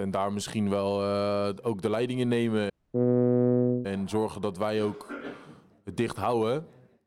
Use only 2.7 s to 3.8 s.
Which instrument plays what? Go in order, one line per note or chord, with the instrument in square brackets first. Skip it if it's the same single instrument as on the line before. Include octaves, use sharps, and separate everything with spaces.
[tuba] B2